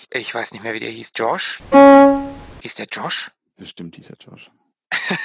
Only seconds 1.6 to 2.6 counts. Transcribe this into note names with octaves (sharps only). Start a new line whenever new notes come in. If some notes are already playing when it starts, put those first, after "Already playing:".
C#4